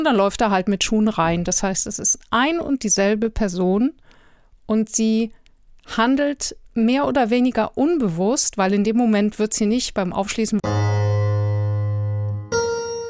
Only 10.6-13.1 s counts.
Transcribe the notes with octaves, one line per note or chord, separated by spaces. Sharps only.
G#2
A#4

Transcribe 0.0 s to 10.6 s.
dann läuft er halt mit Schuhen rein. Das heißt, es ist ein und dieselbe Person und sie handelt mehr oder weniger unbewusst, weil in dem Moment wird sie nicht, beim Aufschließen